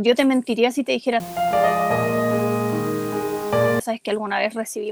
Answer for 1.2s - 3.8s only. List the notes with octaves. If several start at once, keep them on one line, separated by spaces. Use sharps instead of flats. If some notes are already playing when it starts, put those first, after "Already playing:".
Already playing: F3
F5
G#3 D5
D#5
A#2 D#5
G#3
D#3
G#3
A#2 D5